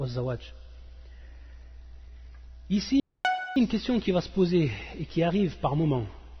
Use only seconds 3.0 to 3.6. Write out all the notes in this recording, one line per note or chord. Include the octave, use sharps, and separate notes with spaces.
F#5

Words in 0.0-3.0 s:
le zawaj. Ici,